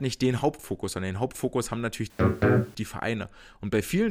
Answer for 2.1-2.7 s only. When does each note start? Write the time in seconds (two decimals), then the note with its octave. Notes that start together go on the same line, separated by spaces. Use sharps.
2.19 F#2 A2
2.42 G#2 B2